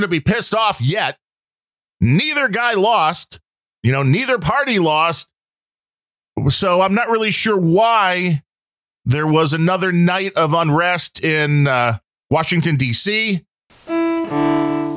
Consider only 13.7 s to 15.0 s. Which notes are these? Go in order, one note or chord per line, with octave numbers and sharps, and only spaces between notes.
E4
D3 E4